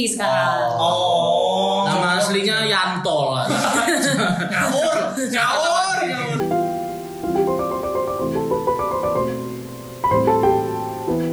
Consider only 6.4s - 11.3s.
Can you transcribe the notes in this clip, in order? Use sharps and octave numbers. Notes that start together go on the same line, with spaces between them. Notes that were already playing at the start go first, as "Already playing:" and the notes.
Already playing: E3 G3 B3 G4 G5
F4 F5
E3 G3 C4 F4 F5
G4 G5
C5 C6
D5 D6
C5 C6
D5 D6
C5 C6
D5 D6
C3 E3 A3 C5 C6
A4 A5
B4 B5
B4 B5
D5 D6
C5 C6
D5 D6
B2 A3 C4 C5 C6
B5
A2 G3 C4 C5 C6
A4 A5
G4 G5
E3 B3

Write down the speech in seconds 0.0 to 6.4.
sekarang Oh. Nama aslinya Yanto lah. Ngawur, ngawur.